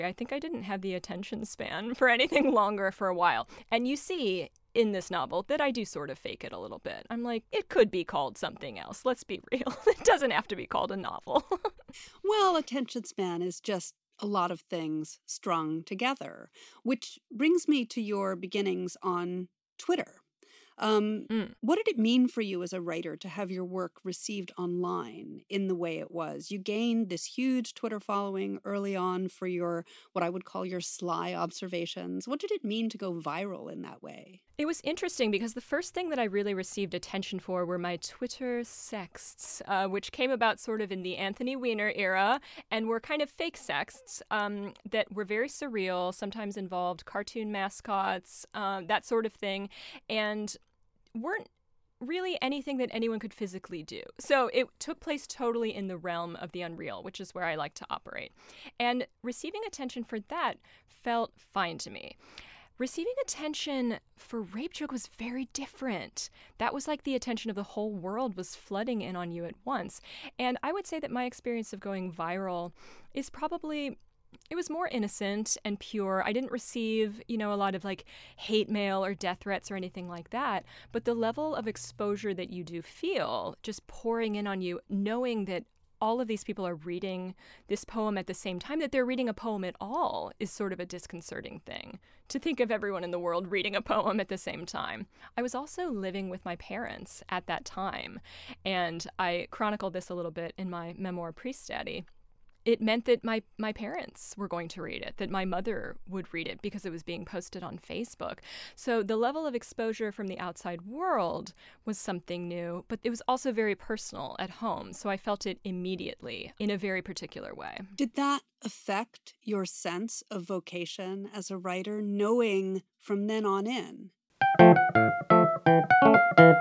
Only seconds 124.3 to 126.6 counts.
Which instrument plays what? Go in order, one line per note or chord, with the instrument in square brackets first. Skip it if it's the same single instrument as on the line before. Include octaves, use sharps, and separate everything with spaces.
[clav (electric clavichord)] G5
F3 A3 G5
F#5
A2 F5
F3 A3 E5
E3 G5
F#5
A3 C#4
F5
E3 F5